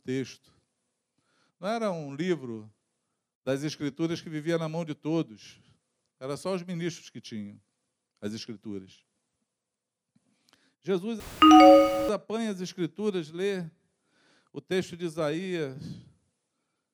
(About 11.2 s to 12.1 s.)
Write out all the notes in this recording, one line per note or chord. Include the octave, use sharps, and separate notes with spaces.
D#4
F#5
C#5